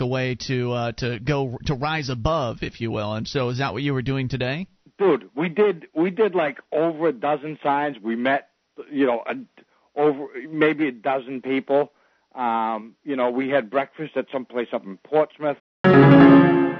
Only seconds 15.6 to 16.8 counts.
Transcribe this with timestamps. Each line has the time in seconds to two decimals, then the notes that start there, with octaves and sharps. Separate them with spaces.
15.84 F#3
15.93 C#3
16.02 E3
16.11 C#4
16.20 F3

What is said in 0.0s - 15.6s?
a way to uh, to go to rise above, if you will. And so, is that what you were doing today? dude, we did we did like over a dozen signs. We met, you know, a, over maybe a dozen people. Um, you know, we had breakfast at some place up in Portsmouth.